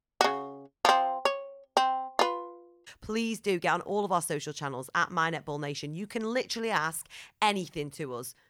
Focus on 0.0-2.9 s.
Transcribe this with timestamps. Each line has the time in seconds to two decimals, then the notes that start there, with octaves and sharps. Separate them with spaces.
0.21 C#3 F#4
0.85 F3 C4
1.25 C#5
1.77 C4
2.19 F4 B4